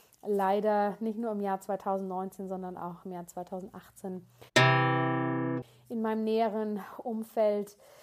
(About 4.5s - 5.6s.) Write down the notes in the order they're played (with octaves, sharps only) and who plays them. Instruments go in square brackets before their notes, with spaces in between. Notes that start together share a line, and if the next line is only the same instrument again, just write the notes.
[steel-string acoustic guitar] C3 E3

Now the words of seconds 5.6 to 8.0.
in meinem näheren Umfeld